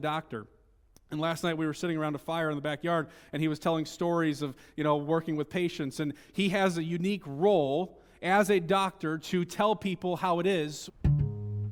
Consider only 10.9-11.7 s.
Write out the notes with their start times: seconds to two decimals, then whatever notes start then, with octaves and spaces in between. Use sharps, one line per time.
11.04 D3
11.19 G#2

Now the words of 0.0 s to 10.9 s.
doctor. And last night we were sitting around a fire in the backyard, and he was telling stories of, you know, working with patients. And he has a unique role as a doctor to tell people how it is